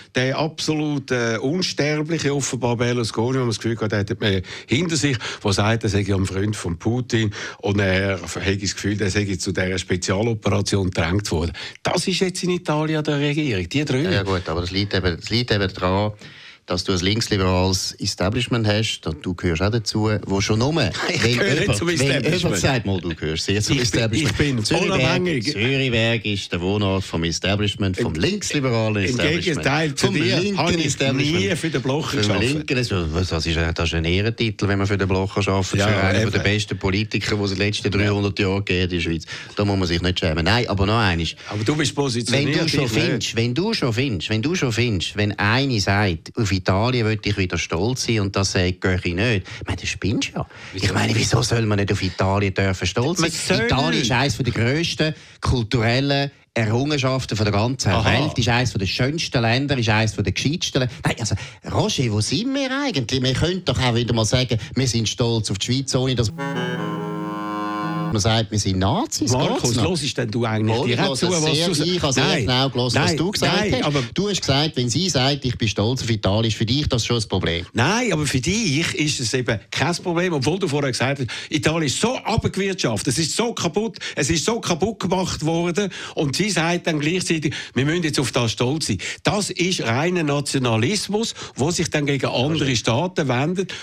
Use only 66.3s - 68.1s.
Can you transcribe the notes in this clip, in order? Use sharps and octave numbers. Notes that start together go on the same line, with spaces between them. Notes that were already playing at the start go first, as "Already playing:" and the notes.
Already playing: E3
C#3
B2 F#3
G#2
G#2
F#3
E3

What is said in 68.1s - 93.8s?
man sagt, wir sind Nazis. Markus, hörst denn du eigentlich Wohl, direkt zu, was sehr, du Ich habe sehr nein, genau gehört, was du gesagt nein, hast. Aber du hast gesagt, wenn sie sagt, ich bin stolz auf Italien, ist für dich das schon ein Problem. Nein, aber für dich ist es eben kein Problem, obwohl du vorher gesagt hast, Italien ist so abgewirtschaftet, es ist so kaputt, es ist so kaputt gemacht worden und sie sagt dann gleichzeitig, wir müssen jetzt auf auf das stolz sein. Das ist reiner Nationalismus, wo sich dann gegen andere Staaten wendet.